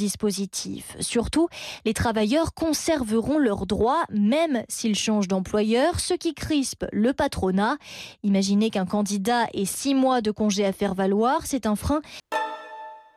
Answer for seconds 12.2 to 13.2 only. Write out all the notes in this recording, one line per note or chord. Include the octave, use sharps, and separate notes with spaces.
A4 D#5 A5